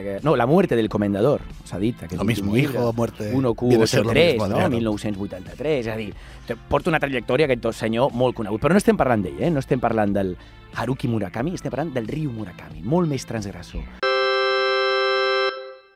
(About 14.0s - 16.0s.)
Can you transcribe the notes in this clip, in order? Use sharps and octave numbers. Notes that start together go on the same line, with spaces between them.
G4 C5 E6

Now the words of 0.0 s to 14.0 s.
que... No, La muerte del comendador, s'ha dit. Aquest Lo mismo llibre. hijo, muerte. Uno viene a ser lo Q83, mismo, no? Adriano. 1983, és a dir, porta una trajectòria aquest senyor molt conegut. Però no estem parlant d'ell, eh? no estem parlant del Haruki Murakami, estem parlant del Ryu Murakami, molt més transgressor,